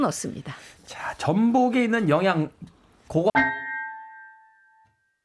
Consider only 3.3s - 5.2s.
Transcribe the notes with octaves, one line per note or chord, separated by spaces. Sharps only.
A5 G6 A#6 C7